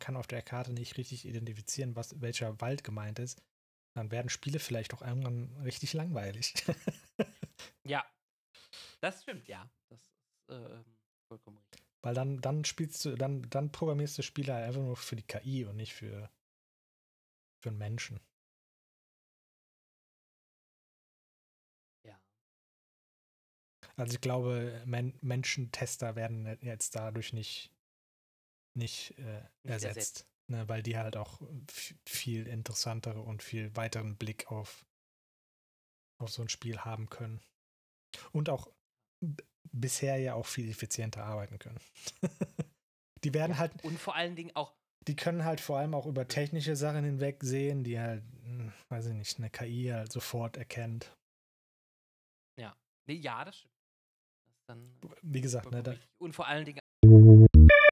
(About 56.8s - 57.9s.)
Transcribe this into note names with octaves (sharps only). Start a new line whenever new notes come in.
A2
D#2
D5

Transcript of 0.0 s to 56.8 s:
kann auf der Karte nicht richtig identifizieren, was, welcher Wald gemeint ist, dann werden Spiele vielleicht auch irgendwann richtig langweilig. ja, das stimmt, ja. Das ist äh, vollkommen richtig. Weil dann, dann spielst du, dann, dann programmierst du Spieler einfach nur für die KI und nicht für, für einen Menschen. Ja. Also ich glaube, Men Menschentester werden jetzt dadurch nicht, nicht, äh, nicht ersetzt. ersetzt. Ne, weil die halt auch viel interessantere und viel weiteren Blick auf, auf so ein Spiel haben können. Und auch bisher ja auch viel effizienter arbeiten können. die werden halt. Und vor allen Dingen auch. Die können halt vor allem auch über technische Sachen hinweg sehen, die halt, hm, weiß ich nicht, eine KI halt sofort erkennt. Nee, ja, das stimmt. Dann, Wie gesagt, ne, da, und vor allen Dingen,